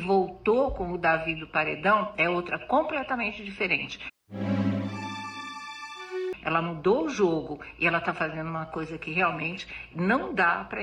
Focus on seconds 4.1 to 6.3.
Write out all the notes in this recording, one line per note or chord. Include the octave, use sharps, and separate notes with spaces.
G#2 G3 C4 C#4 E4
A5 D6
F#4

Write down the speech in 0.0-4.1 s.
voltou com o Davi do paredão é outra completamente diferente.